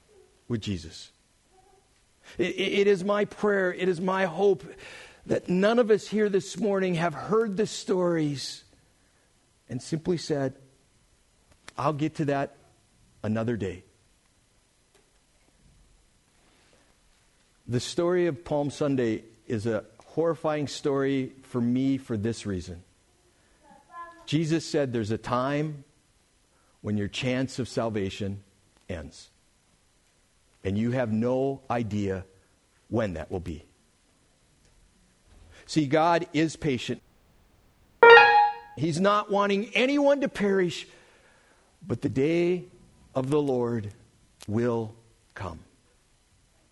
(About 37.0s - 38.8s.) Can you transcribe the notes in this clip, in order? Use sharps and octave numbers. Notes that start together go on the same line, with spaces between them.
A#4
A#5
G#5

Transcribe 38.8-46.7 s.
He's not wanting anyone to perish, but the day of the Lord will come.